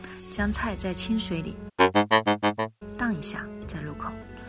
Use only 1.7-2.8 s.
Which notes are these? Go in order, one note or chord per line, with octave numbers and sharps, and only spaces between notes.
F#2
G#2
A2
G#2
G#2
A2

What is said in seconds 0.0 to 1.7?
将菜在清水里